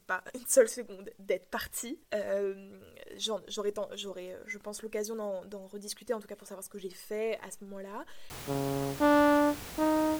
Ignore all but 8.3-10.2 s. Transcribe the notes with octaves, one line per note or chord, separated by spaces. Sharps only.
C#3
D4
D#4